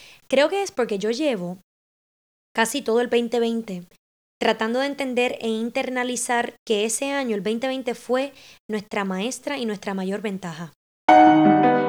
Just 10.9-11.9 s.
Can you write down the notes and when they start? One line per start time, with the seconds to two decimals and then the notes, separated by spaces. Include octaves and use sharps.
11.08 D#4 F#5
11.27 D#3
11.45 G3
11.63 B3